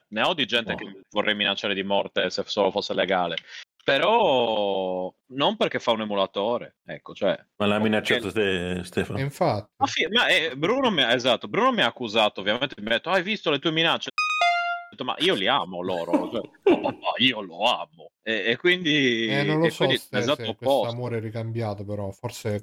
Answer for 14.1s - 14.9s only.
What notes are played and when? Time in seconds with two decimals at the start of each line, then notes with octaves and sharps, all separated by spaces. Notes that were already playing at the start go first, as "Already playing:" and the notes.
14.18 D#6
14.30 D#6
14.41 F5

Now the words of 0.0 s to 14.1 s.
ne ho di gente no. che vorrei minacciare di morte se solo fosse legale. Però non perché fa un emulatore, ecco, cioè, Ma l'ha minacciato te, Stefano. Infatti. Ma, fi- ma eh, Bruno mi ha, esatto, Bruno mi ha accusato, ovviamente mi ha detto, hai visto le tue minacce?